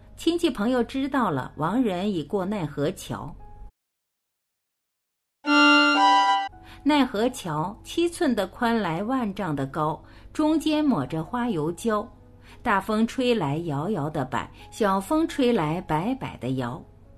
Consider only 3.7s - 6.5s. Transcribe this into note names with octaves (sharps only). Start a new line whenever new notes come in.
D4 F6
G5 B5